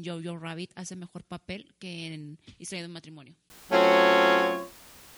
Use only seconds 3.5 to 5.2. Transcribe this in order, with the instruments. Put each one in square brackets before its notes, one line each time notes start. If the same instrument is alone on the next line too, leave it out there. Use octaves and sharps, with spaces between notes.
[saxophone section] F#3 A3 C4 C#4 F4 C#5